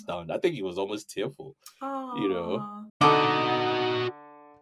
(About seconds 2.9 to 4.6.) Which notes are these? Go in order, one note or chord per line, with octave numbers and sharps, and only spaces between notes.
D3 D#4 F#4 A4 D#5 D6